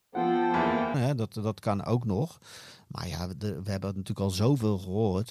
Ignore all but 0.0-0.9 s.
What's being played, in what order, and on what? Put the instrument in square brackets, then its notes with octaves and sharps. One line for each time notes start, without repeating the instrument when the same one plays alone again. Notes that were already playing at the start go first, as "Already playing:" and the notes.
[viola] F3 [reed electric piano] B3 F4 F#5 [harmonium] A4 C5 G5
[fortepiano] E2 [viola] A#3